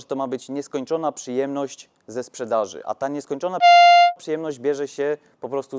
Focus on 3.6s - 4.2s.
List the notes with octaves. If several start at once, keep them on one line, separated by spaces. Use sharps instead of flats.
F5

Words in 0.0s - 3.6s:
że to ma być nieskończona przyjemność ze sprzedaży. A ta nieskończona